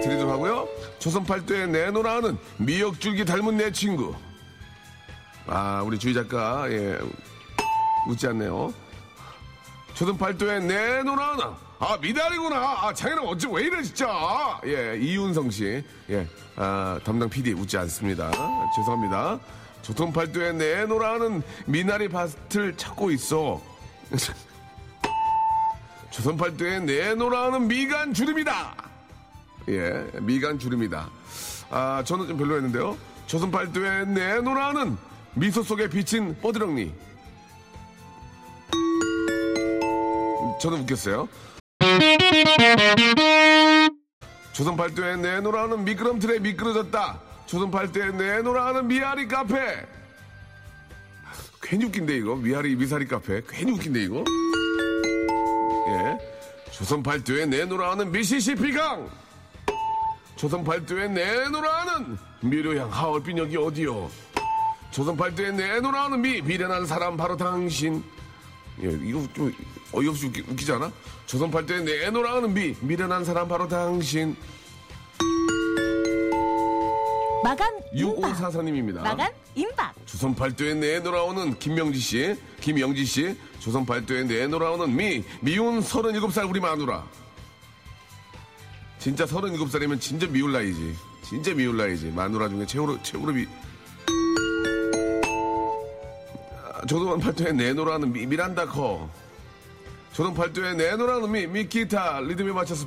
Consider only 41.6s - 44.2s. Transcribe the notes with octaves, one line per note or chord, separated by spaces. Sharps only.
F#3
D#4
F#4
D#4
D#4
A#3
G#3
A#3
D#4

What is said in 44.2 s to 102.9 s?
조선 팔도에 내놓으라 하는 미끄럼틀에 미끄러졌다. 조선 팔도에 내놓으라 하는 미아리 카페. 괜히 웃긴데 이거? 미아리 미사리 카페. 괜히 웃긴데 이거? 예. 조선 팔도에 내놓으라 하는 미시시피강! 조선 팔도에 내놓으라 하는 미료향 하얼빈 여기 어디요? 조선 팔도에 내놓으라 하는 미 미련한 사람 바로 당신. 예 이거 좀 어이없이 웃기, 웃기지 않아? 조선 팔도에 내놓으라 하는 미 미련한 사람 바로 당신 마감 임박. 6544님입니다 마감 임박. 조선 팔도에 내놓아오는 김명지 씨, 김영지 씨, 조선 팔도에 내놓아오는 미, 미운 37살 우리 마누라. 진짜 37살이면 진짜 미울 나이지. 진짜 미울 나이지. 마누라 중에 최고로, 최고로 미. 아, 조선 팔도에 내놓으라는 미, 미란다 커. 조선 팔도에 내놓으라는 미, 미 기타, 리듬에 맞춰서